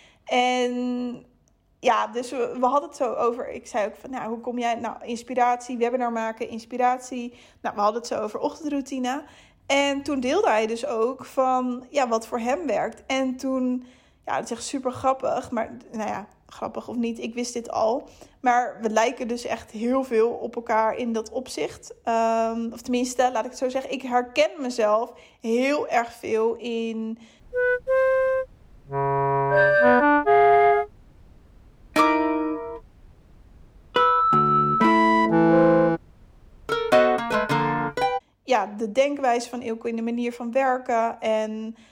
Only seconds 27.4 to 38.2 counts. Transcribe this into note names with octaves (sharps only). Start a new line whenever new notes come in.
B4
C5
C#3
D5 G6
B3
D4
G#4 F5
D#4 E4 A#4 D6
B4 E6
D2
A3 E4 B5
E3 A5
C5
A4 A#4
B3 F#4 A4 C5 D#5 F#5
A#3
G#3 A3 B4
D3 F3 A#3 A4
B4 G5